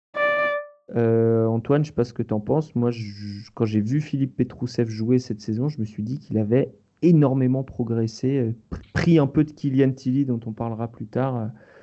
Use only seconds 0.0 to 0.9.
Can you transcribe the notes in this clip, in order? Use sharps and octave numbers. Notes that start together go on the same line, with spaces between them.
D5